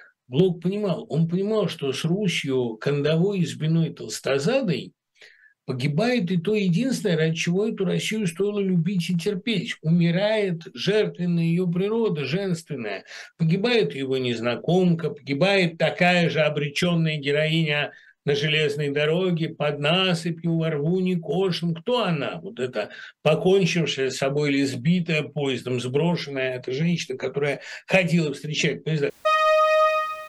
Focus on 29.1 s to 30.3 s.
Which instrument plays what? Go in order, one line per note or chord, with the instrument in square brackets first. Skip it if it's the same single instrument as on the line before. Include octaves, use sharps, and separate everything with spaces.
[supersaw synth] D#5